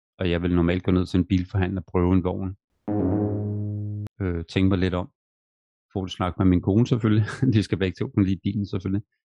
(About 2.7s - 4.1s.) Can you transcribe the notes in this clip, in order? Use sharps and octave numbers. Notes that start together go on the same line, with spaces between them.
G#2
F#2
G#2